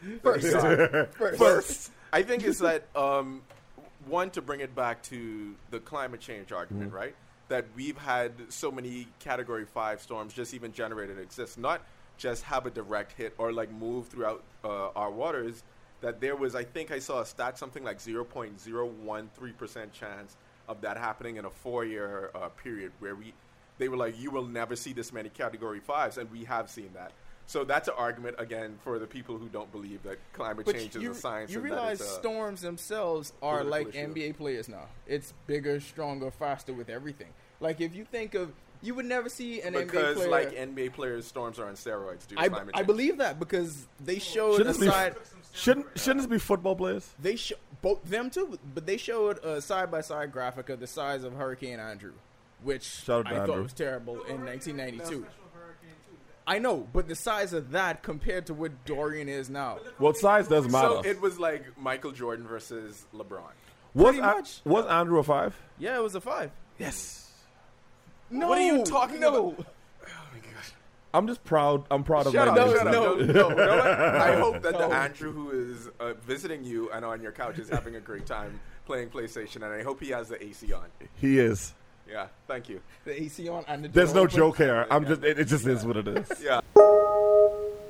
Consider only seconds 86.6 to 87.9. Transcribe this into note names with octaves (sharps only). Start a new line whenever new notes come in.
G#4 D#5